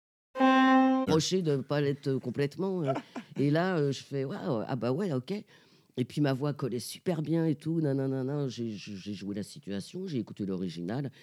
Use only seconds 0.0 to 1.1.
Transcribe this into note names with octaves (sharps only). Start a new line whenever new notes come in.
C4